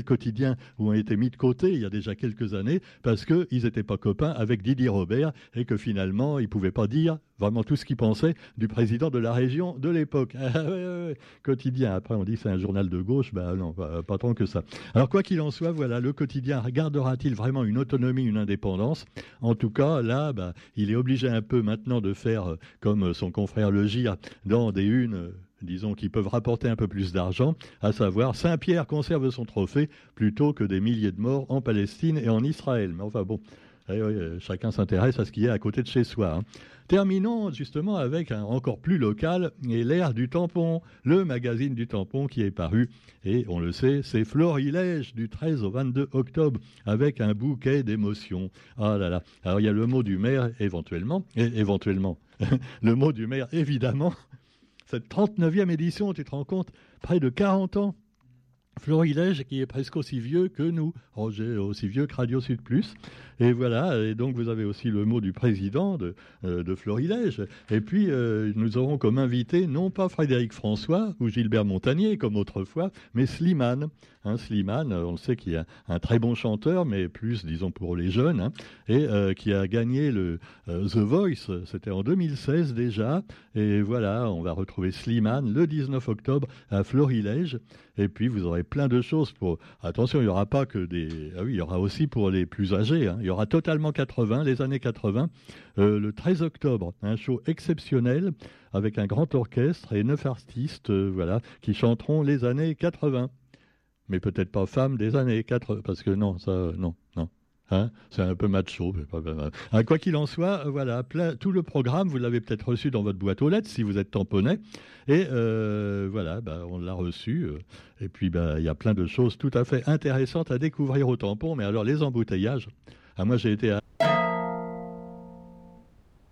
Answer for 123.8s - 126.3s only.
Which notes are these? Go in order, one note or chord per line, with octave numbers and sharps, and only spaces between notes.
F3 A#3 E5